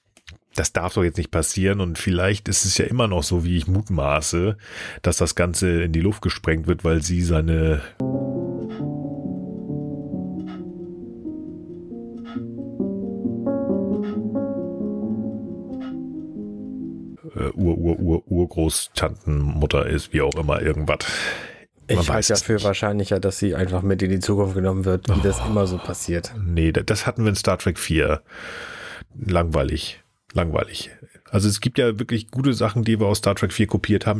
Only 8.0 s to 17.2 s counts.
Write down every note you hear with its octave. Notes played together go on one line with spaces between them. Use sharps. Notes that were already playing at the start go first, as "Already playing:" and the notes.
Already playing: C3 F3 G#3
C#4
F3
A3
D3
C#4
F#3
A3
D3
C#4
F#3
D#4
F3
F3
A#3
D#4
F3
F3
A#3
A#3
A#2
C#4
G3
A#3
A#2
C#4
G3
G#3
A2
C#4
F3
G#3
A2
C#4
F3
C4
E3
D#4
G#3
C4
E3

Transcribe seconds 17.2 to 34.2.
äh, Ur-Ur-Ur-Urgroßtantenmutter ist, wie auch immer, irgendwas. Man ich halte ja für wahrscheinlicher, dass sie einfach mit in die Zukunft genommen wird, wie oh, das immer so passiert. Nee, das hatten wir in Star Trek 4. Langweilig. Langweilig. Also es gibt ja wirklich gute Sachen, die wir aus Star Trek 4 kopiert haben.